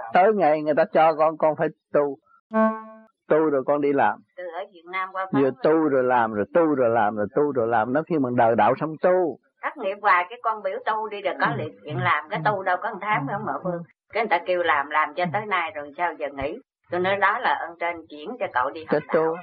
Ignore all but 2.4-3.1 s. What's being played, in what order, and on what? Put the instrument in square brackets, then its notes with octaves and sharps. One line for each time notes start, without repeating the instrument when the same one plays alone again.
[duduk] A3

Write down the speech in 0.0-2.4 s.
tới ngày người ta cho con con phải tu